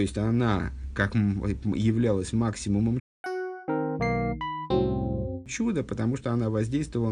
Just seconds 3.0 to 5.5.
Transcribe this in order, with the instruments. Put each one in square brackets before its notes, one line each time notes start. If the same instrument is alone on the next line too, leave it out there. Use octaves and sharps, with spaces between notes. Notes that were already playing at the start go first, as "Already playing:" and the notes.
[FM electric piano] F#4 F#5
[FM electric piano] D#3 [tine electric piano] C4 A#4
[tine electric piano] B1 A#3 C7
B5
[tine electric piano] C2 A2 [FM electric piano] F#2 F#3 C4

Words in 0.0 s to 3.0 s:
есть она как являлась максимумом